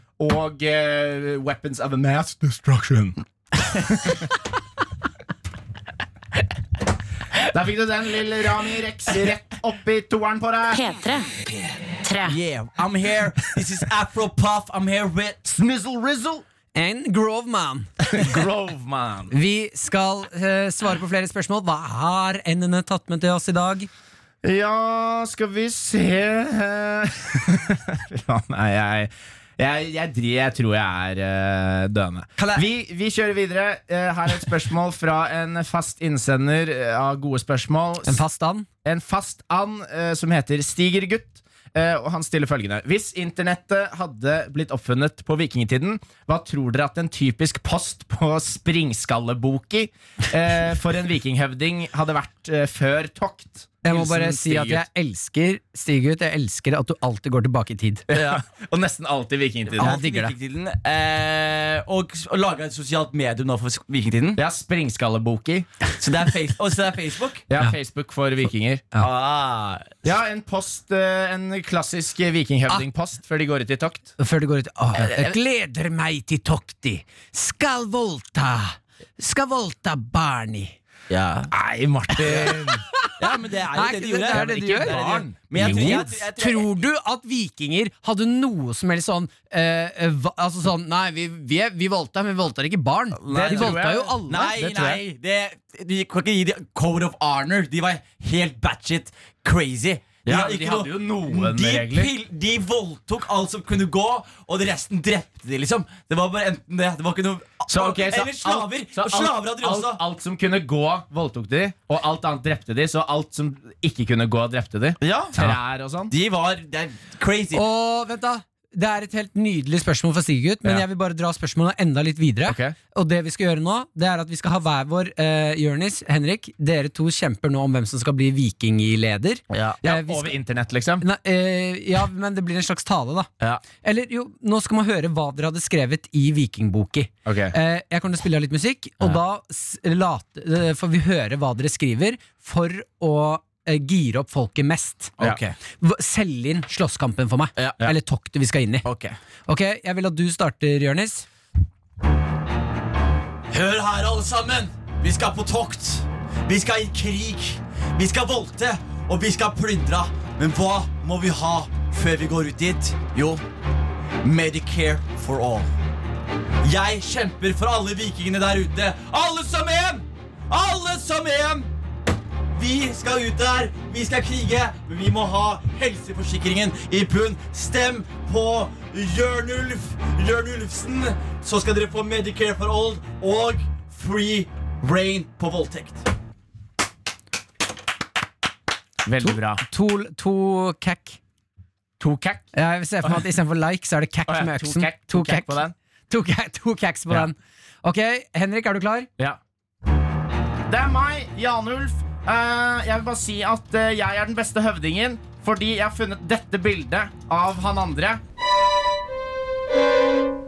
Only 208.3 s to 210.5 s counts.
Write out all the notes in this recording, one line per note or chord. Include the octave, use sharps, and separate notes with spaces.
D5 B5
C5
C#4 B4 C5 D5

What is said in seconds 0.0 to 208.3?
og eh, weapons of mass destruction. Der fikk du den, lille Rami Rex, rett oppi toeren på deg. P3. 3. Yeah, I'm here. This is Afro Puff. I'm here with Snizzle Rizzle. En Groveman. Grove, man. Vi skal eh, svare på flere spørsmål. Hva har endene tatt med til oss i dag? Ja, skal vi se Nei, jeg jeg, jeg, jeg tror jeg er uh, døende. Vi, vi kjører videre. Uh, her er et spørsmål fra en fast innsender eh, av gode spørsmål. En fast and? en fast and uh, som heter Stigergutt. Eh, og han stiller følgende Hvis internettet hadde blitt oppfunnet på vikingtiden, hva tror dere at en typisk post på springskalleboki eh, for en vikinghøvding hadde vært eh, før tokt? Jeg må bare si at jeg elsker Stigut, jeg elsker at du alltid går tilbake i tid. ja. Og nesten alltid vikingtiden. Ja. Alt digger det. vikingtiden. Eh, og, og laga et sosialt medium nå for vikingtiden. Ja, springskalleboki. Så det er, face og så det er Facebook. Ja, Ja. Facebook for vikinger. Ah, Ja, en post eh, En klassisk vikinghøvdingpost før de går ut i tokt. Før de går ut ah, Jeg gleder meg til tokti. Skal volta. Skal volta barni. ja. Nei, Martin! Ja, men det er jo Nei, det de gjorde. det er det de gjør. Barn. Men jeg tror, jeg, jeg, tror- jeg, tror- du at vikinger hadde noe som helst sånn eh, eh, Altså sånn Nei, vi, vi, er- vi voldtar, men vi voldtar ikke barn. Nei, de valgte voldtar jeg. jo alle. Nei, det tror nei, det, de kan ikke gi dem Code of Honor. De var helt batshit crazy. Ja, de hadde jo noen de, regler. Pil, de voldtok alt som kunne gå, og resten drepte de, liksom. Det var bare enten det. Det var ikke noe Så, okay, så Eller slaver. alt- så og slaver hadde de også. alt, alt som kunne gå, voldtok de, og alt annet drepte de. Så alt som ikke kunne gå, drepte de. Ja. Trær og sånn. De var det er crazy. Og vent da Det er et helt nydelig spørsmål fra Sigurd, men Ja. jeg vil bare dra spørsmålet enda litt videre. Ok. Og det vi skal gjøre nå, det er at vi skal ha hver vår uh, Jørnis, Henrik, dere to kjemper nå om hvem som skal bli vikingleder. Ja. Ja, Eh, vi skal- over internett, liksom. Nei, eh, ja, men det blir en slags tale, da. Ja. Eller jo, nå skal man høre hva dere hadde skrevet i Vikingboki. Ok. Eh, jeg kommer til å spille av litt musikk, og da s- late, eh, får vi høre hva dere skriver, for å eh, gire opp folket mest. Okay. Selg inn slåsskampen for meg. Ja. Ja. Eller toktet vi skal inn i. Ok. Ok, Jeg vil at du starter, Jonis. Hør her, alle sammen. Vi skal på tokt. Vi skal i krig. Vi skal voldte, og vi skal plyndre. Men hva må vi ha før vi går ut dit? Jo, Medicare for all. Jeg kjemper for alle vikingene der ute. Alle som en! Alle som en! Vi skal ut der, vi skal krige, men vi må ha helseforsikringen i bunn. Stem på Jørnulf Jørnulfsen, så skal dere få Medicare for old og free rain på voldtekt. Veldig bra. To, to kekk To cack. Jeg ser for meg at istedenfor like, så er det kekk ja, med to øksen. to kekk på den. To, to cacks på Ja. den. Ok, Henrik, er du klar? Ja. Det er meg, Janulf. Eh, jeg vil bare si at eh, jeg er den beste høvdingen fordi jeg har funnet dette bildet av han andre.